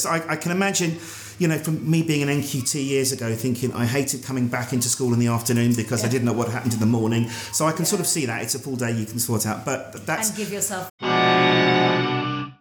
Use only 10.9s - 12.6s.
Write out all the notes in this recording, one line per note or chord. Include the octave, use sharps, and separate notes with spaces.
C2 B2 F3 G#3 D4 F#5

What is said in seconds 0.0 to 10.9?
So I, I, can imagine, you know, from me being an NQT years ago, thinking I hated coming back into school in the afternoon because yeah. I didn't know what happened in the morning. So I can yeah. sort of see that it's a full day you can sort out. But that's and give yourself.